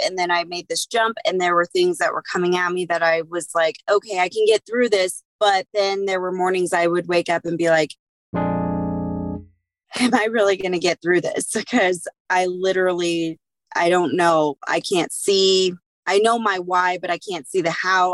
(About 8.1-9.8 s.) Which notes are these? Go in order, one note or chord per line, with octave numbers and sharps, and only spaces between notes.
A#1 F2 G#3 D4 G#4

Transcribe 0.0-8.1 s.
And then I made this jump, and there were things that were coming at me that I was like, okay, I can get through this. But then there were mornings I would wake up and be like,